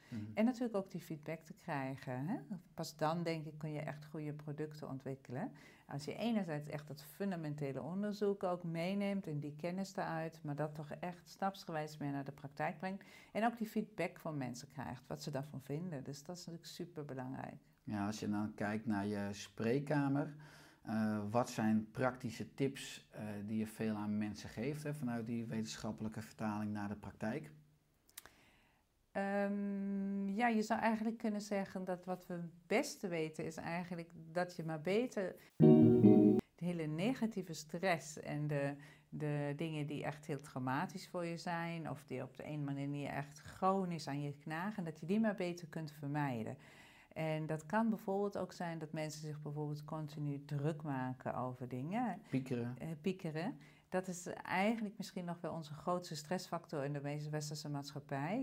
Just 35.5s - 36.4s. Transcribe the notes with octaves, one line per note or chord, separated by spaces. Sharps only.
D#3 A#3 D#4 F#4
A#2
G#3 D#4 F#4